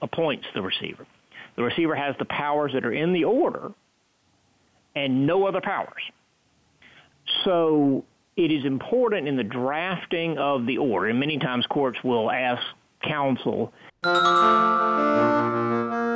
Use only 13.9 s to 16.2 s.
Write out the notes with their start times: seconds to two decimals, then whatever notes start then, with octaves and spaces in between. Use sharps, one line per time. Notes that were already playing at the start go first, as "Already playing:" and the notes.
14.04 F3 F6
14.15 E6
14.22 F3 D6
14.36 A3 E6
14.59 F3
14.78 A3
14.97 D4
15.15 A#2
15.34 A#2
15.52 A#2
15.70 A#3
15.89 A#3